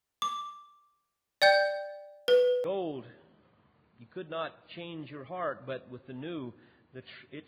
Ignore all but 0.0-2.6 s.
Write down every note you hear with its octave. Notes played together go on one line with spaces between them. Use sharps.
D6
D5 G5 G6
B4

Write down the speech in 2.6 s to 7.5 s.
old, you could not change your heart, but with the new, it